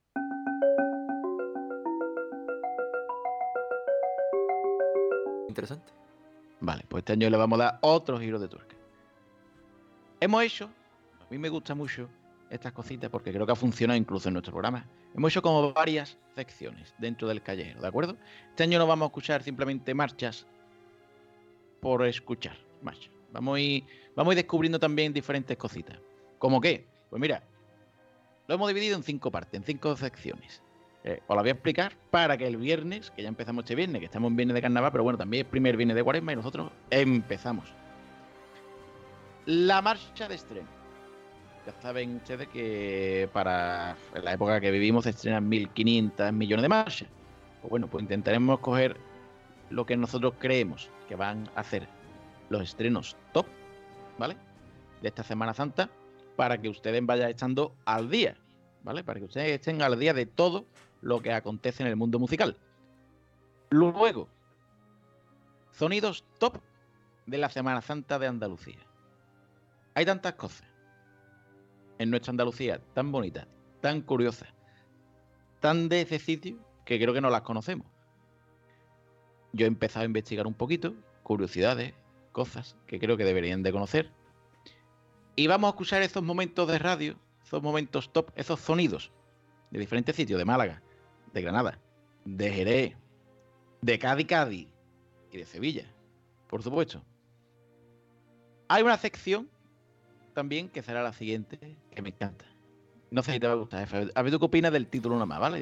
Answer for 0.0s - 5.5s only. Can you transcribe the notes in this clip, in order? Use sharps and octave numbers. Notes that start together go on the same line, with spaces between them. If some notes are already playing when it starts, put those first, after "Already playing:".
C#4
C#4
C#4
C#5
C#4
C#4
C#4
F#4
B4
C#4
B4
E4
B4
B4
C#4
B4
F#5
B4
B4
B5
F#5
F#5
B4
B4
C#5
F#5
C#5
G4
F#5
G4
C#5
G4
B4
D4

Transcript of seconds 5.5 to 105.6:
interesante. Vale, pues este año le vamos a dar otro giro de tuerca. Hemos hecho, a mí me gusta mucho estas cositas porque creo que ha funcionado incluso en nuestro programa. Hemos hecho como varias secciones dentro del callejero, ¿de acuerdo? Este año no vamos a escuchar simplemente marchas por escuchar marchas. Vamos a vamos a ir descubriendo también diferentes cositas. ¿Cómo qué? Pues mira, lo hemos dividido en cinco partes, en cinco secciones. Eh, os la voy a explicar para que el viernes, que ya empezamos este viernes, que estamos en viernes de carnaval, pero bueno, también es primer viernes de cuaresma y nosotros empezamos. La marcha de estreno. Ya saben ustedes que para la época que vivimos se estrenan 1.500 millones de marchas. Pues bueno, pues intentaremos coger lo que nosotros creemos que van a hacer los estrenos top, ¿vale? De esta Semana Santa, para que ustedes vayan echando al día, ¿vale? Para que ustedes estén al día de todo lo que acontece en el mundo musical. Luego, sonidos top de la Semana Santa de Andalucía. Hay tantas cosas en nuestra Andalucía tan bonitas, tan curiosas, tan de ese sitio que creo que no las conocemos. Yo he empezado a investigar un poquito, curiosidades, cosas que creo que deberían de conocer. Y vamos a escuchar esos momentos de radio, esos momentos top, esos sonidos de diferentes sitios, de Málaga, de Granada, de Jerez, de Cádiz, Cádiz y de Sevilla, por supuesto. Hay una sección también que será la siguiente, que me encanta. No sé si te va a gustar, A ver tú qué opinas del título nomás, ¿vale?